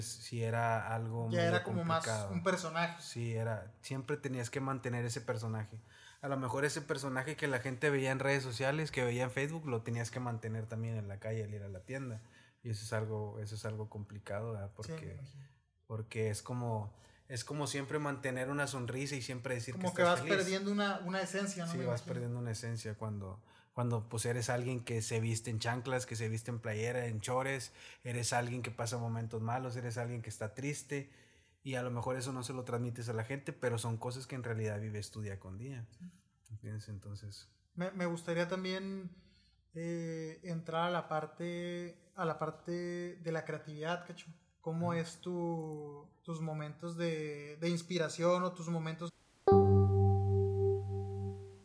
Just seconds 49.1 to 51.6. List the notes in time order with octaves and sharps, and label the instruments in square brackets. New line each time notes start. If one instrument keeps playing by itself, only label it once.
[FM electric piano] G2 G4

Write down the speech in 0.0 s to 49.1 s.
sí era algo Ya era como más un personaje. Sí, era. Siempre tenías que mantener ese personaje. A lo mejor ese personaje que la gente veía en redes sociales, que veía en Facebook, lo tenías que mantener también en la calle al ir a la tienda. Y eso es algo, eso es algo complicado, ¿verdad? Sí, Porque, porque es como, es como siempre mantener una sonrisa y siempre decir Como que, que estás vas feliz. perdiendo una, una esencia, ¿no? Sí, Me vas imagino. perdiendo una esencia cuando, cuando pues eres alguien que se viste en chanclas, que se viste en playera, en chores, eres alguien que pasa momentos malos, eres alguien que está triste y a lo mejor eso no se lo transmites a la gente, pero son cosas que en realidad vives tú día con día. ¿Entiendes? Entonces, Me, me gustaría también eh, entrar a la parte a la parte de la creatividad, cacho. ¿Cómo es tu, tus momentos de, de inspiración o tus momentos